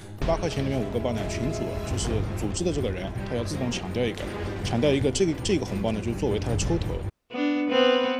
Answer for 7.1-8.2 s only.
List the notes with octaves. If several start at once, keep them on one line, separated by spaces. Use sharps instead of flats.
B3 D4
B3 C4 B4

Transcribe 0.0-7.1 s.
八块钱里面五个包呢，群主就是组织的这个人，他要自动抢掉一个，抢掉一个，这个这个红包呢，就作为他的抽头，